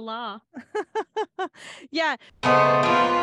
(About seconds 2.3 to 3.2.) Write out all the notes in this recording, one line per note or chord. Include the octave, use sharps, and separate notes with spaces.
C#3 A3 B3 C5 D#5
F3 A#3 F4 B4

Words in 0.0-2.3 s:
law. yeah.